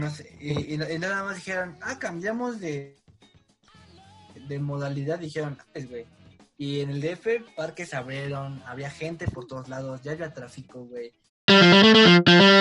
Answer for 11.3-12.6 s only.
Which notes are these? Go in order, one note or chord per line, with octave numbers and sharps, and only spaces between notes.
G3
F3
G3
A3
A3
F3
F3
G3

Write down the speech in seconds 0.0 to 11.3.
no sé, y, y- y nada más dijeron, ah, cambiamos de, de modalidad, dijeron, pues, güey. Y en el DF, parques abrieron, había gente por todos lados, ya había tráfico, güey.